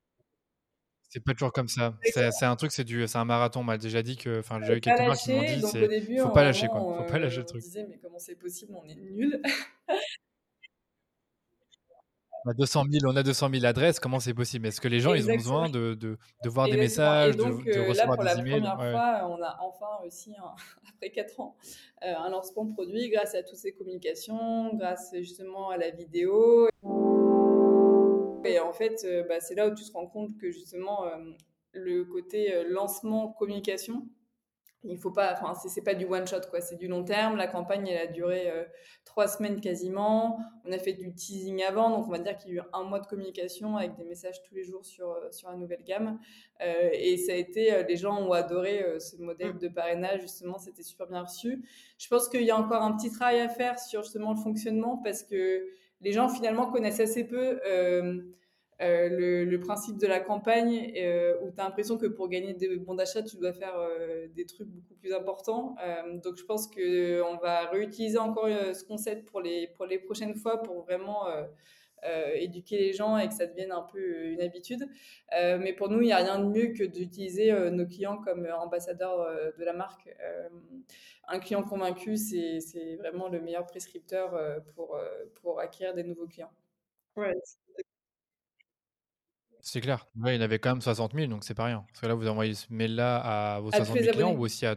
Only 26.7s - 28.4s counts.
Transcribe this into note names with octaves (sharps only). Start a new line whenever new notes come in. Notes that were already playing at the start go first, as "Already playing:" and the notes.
G3 A3 C4 E4 G4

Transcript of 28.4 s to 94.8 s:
Et en fait, euh, bah, c'est là où tu te rends compte que justement, euh, le côté lancement communication, il faut pas, enfin, c'est pas du one shot quoi, c'est du long terme. La campagne elle a duré euh, trois semaines quasiment. On a fait du teasing avant, donc on va dire qu'il y a eu un mois de communication avec des messages tous les jours sur euh, sur la nouvelle gamme. Euh, et ça a été, euh, les gens ont adoré ce modèle mm. de parrainage justement, c'était super bien reçu. Je pense qu'il y a encore un petit travail à faire sur justement le fonctionnement parce que les gens finalement connaissent assez peu. Euh, le, le, principe de la campagne euh, où tu as l'impression que pour gagner des bons d'achat, tu dois faire euh, des trucs beaucoup plus importants. Euh, donc je pense que on va réutiliser encore ce concept pour les pour les prochaines fois pour vraiment éduquer les gens et que ça devienne un peu une habitude. mais pour nous, il n'y a rien de mieux que d'utiliser nos clients comme ambassadeurs de la marque. un client convaincu, c'est vraiment le meilleur prescripteur pour pour acquérir des nouveaux clients. Ouais, c'est clair. il y en avait quand même 60 000, donc c'est pas rien. Parce que là, vous envoyez ce mail-là à vos 60 000 clients ou aussi à